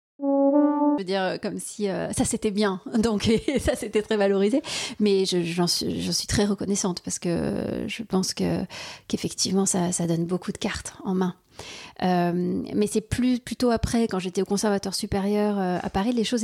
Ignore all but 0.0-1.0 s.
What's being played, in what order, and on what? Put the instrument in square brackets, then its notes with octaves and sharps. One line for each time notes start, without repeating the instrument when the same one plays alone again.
[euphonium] C#4
D4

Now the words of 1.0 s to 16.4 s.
veux dire, euh, comme si euh, ça c'était bien. Donc, ça c'était très valorisé. Mais je- j'en suis, j'en suis très reconnaissante parce que je pense que qu'effectivement, ça, ça donne beaucoup de cartes en main. Euh, mais c'est plus plutôt après, quand j'étais au conservatoire supérieur euh, à Paris, les choses